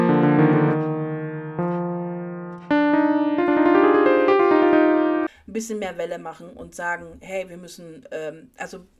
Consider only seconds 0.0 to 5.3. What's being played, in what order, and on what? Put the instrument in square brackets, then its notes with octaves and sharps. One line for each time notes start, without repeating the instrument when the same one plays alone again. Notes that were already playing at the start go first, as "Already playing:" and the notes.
Already playing: [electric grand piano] F3 A#3
D3
D3
D#3
D3
D#3
F3
D4
D#4
F4
D4
D#4
F4
G4
G#4
G#4
C5
G4
F4
D#4
F4
D#4